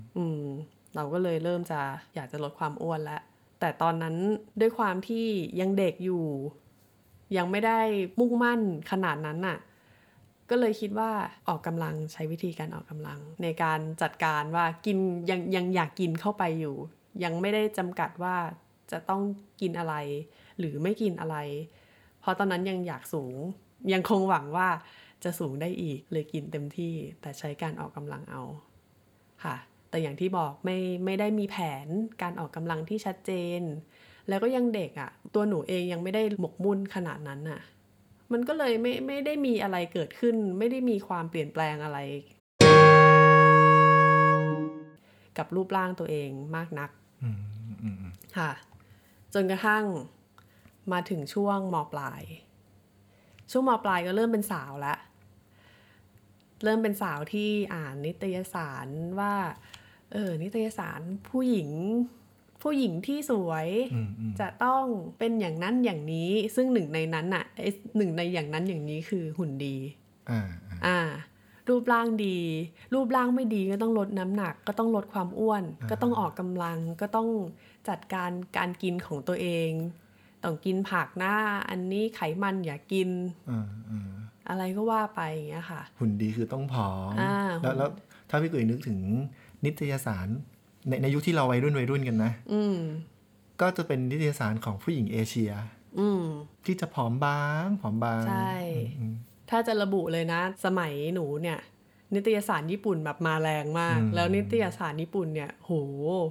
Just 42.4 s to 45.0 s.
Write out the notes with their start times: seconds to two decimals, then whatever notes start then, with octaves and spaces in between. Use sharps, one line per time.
42.61 D#3 C#5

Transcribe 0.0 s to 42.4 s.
อืมเราก็เลยเริ่มจะอยากจะลดความอ้วนแล้วแต่ตอนนั้นด้วยความที่ยังเด็กอยู่ยังไม่ได้มุ่งมั่นขนาดนั้นน่ะก็เลยคิดว่าออกกำลังใช้วิธีการออกกำลัง ในการจัดการว่ากินยังยังอยากกินเข้าไปอยู่ยังไม่ได้จำกัดว่าจะต้องกินอะไรหรือไม่กินอะไรเพราะตอนนั้นยังอยากสูงยังคงหวังว่าจะสูงได้อีกเลยกินเต็มที่ แต่ใช้การออกกำลังเอาค่ะแต่อย่างที่บอกไม่ไม่ได้มีแผนการออกกำลังที่ชัดเจนแล้วก็ยังเด็กอะ่ะ ตัวหนูเองยังไม่ได้หมกมุ่นขนาดนั้นน่ะมันก็เลยไม่ไม่ได้มีอะไรเกิดขึ้น ไม่ได้มีความเปลี่ยนแปลงอะไร